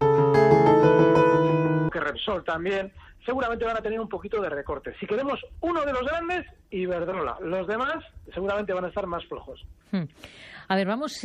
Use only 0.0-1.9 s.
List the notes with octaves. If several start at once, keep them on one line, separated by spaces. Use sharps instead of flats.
C#3 A4
C#3
A3 G#4
E3 G#4
D#4 A4
E3 B4
E3 B4
E3 B4
D#3
D#3
D#3